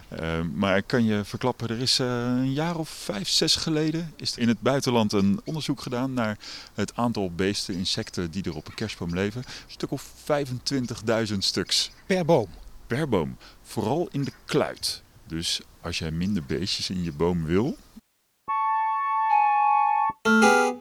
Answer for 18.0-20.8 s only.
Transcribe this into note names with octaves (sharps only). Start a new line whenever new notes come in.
A5 C#6
G#5
A3 F6
B3 G4 G#4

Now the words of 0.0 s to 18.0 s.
Eh, maar ik kan je verklappen, er is een jaar of vijf, zes geleden is er in het buitenland een onderzoek gedaan naar het aantal beesten, insecten die er op een kerstboom leven. Een stuk of 25.000 stuks Per boom. per boom. Vooral in de kluit. Dus als jij minder beestjes in je boom wil,